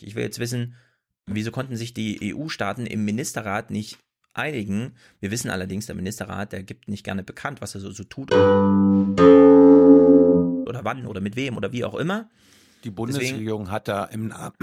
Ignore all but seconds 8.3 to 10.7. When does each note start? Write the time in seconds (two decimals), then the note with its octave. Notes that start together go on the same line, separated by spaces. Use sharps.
8.31 G2 B4
9.18 F2 C#4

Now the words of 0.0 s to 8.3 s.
Ich will jetzt wissen, wieso konnten sich die EU-Staaten im Ministerrat nicht einigen. Wir wissen allerdings, der Ministerrat, der gibt nicht gerne bekannt, was er so, so tut